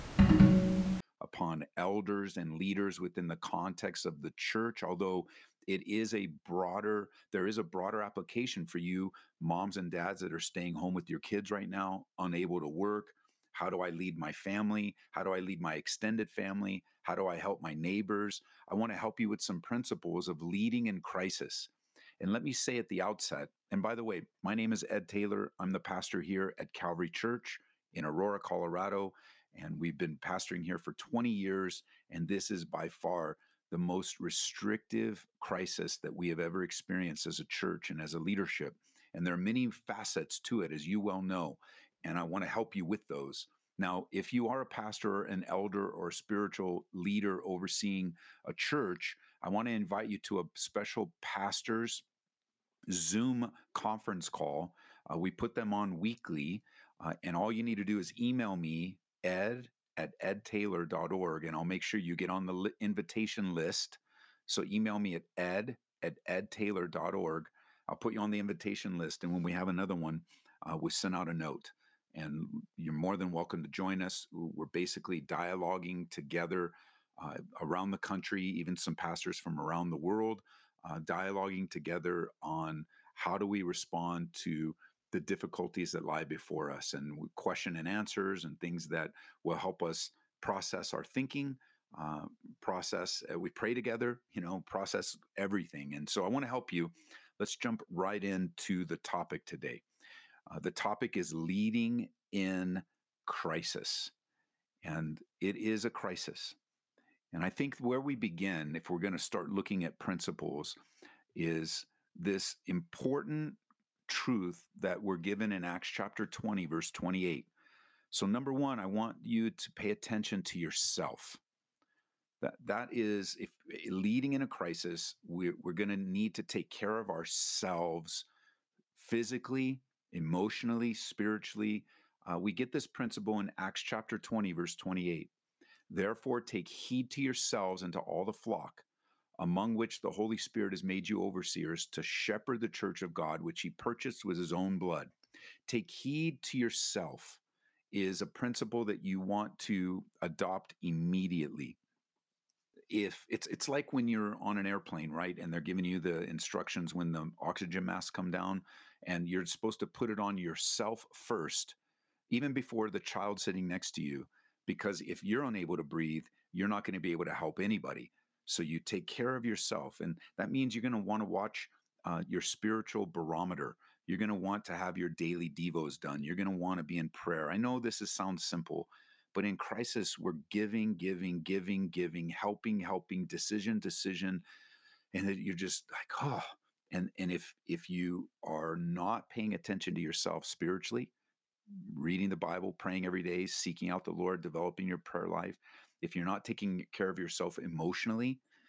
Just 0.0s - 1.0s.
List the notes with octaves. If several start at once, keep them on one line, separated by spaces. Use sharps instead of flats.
F#3
D#4
F#3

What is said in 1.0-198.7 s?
upon elders and leaders within the context of the church, although it is a broader there is a broader application for you moms and dads that are staying home with your kids right now unable to work. How do i lead my family? How do i lead my extended family? How do i help my neighbors? I want to help you with some principles of leading in crisis. And let me say at the outset and by the way my name is ed taylor. I'm the pastor here at calvary church in aurora colorado and we've been pastoring here for 20 years and this is by far the most restrictive crisis that we have ever experienced as a church and as a leadership. And there are many facets to it, as you well know. And I want to help you with those. Now, if you are a pastor, an elder, or a spiritual leader overseeing a church, I want to invite you to a special pastors Zoom conference call. Uh, we put them on weekly. Uh, and all you need to do is email me, ed at edtaylor.org, and I'll make sure you get on the li- invitation list. So email me at ed at edtaylor.org. I'll put you on the invitation list. And when we have another one, uh, we send out a note. And you're more than welcome to join us. We're basically dialoguing together uh, around the country, even some pastors from around the world, uh, dialoguing together on how do we respond to the difficulties that lie before us and question and answers and things that will help us process our thinking uh, process uh, we pray together you know process everything. And so i want to help you. Let's jump right into the topic today. Uh, the topic is leading in crisis. And it is a crisis. And i think where we begin if we're going to start looking at principles is this important truth that we're given in Acts chapter 20, verse 28. So, number one, I want you to pay attention to yourself. That, that is, if leading in a crisis, we're, we're going to need to take care of ourselves physically, emotionally, spiritually. Uh, we get this principle in Acts chapter 20, verse 28. Therefore, take heed to yourselves and to all the flock among which the Holy Spirit has made you overseers to shepherd the church of God, which he purchased with his own blood. Take heed to yourself is a principle that you want to adopt immediately. If it's it's like when you're on an airplane, right? And they're giving you the instructions when the oxygen masks come down, and you're supposed to put it on yourself first, even before the child sitting next to you, because if you're unable to breathe, you're not going to be able to help anybody. So you take care of yourself. And that means you're going to want to watch uh, your spiritual barometer. You're going to want to have your daily devos done. You're going to want to be in prayer. I know this is, sounds simple, but in crisis, we're giving, giving, giving, giving, helping, helping, decision, decision. And you're just like, oh, and and if if you are not paying attention to yourself spiritually reading the bible praying every day seeking out the lord developing your prayer life if you're not taking care of yourself emotionally,